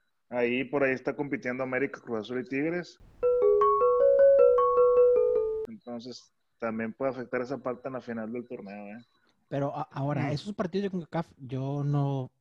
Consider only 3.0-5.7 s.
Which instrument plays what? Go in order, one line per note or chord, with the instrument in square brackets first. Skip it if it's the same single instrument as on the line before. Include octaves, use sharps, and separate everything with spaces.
[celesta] B4
G#4
C#6
B4
C#5
C#5
B4
C#6
B4
B4
A4
A4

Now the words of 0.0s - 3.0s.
Ahí por ahí está compitiendo América, Cruz Azul y Tigres.